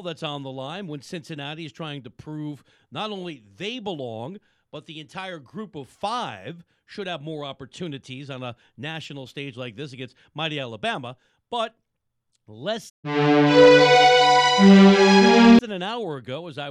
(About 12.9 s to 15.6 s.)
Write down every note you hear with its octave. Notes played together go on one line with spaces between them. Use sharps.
D3
B4
F#5
B5
G3
G#5
A#3